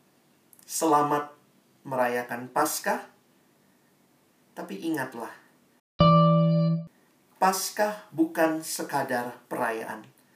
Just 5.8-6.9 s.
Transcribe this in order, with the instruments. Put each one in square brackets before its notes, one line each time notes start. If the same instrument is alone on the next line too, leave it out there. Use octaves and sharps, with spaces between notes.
[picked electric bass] E3 [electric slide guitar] D5